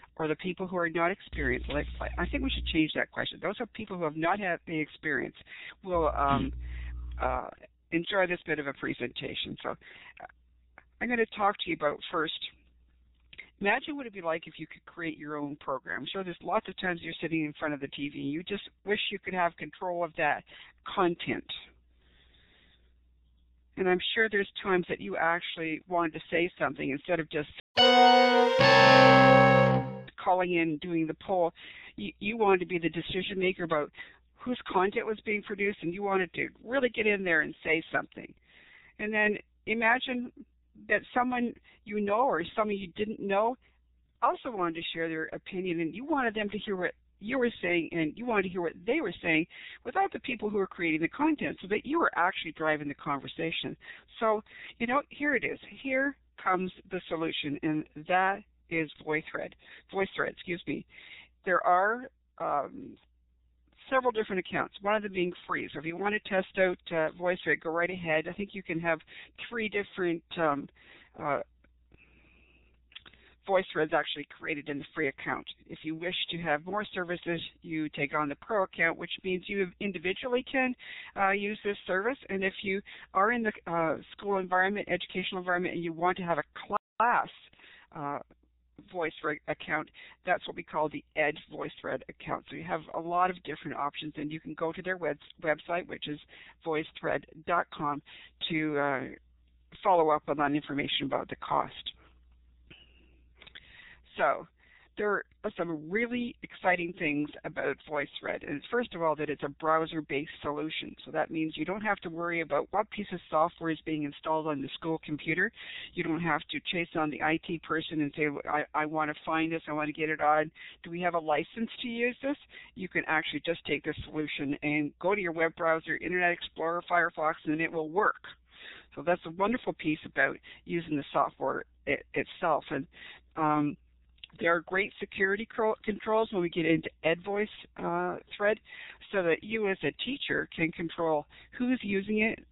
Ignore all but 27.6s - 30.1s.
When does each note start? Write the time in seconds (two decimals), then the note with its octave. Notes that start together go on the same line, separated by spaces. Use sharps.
27.79 B3 A#4 C5 F#5
28.60 C2 C4 C#5 A5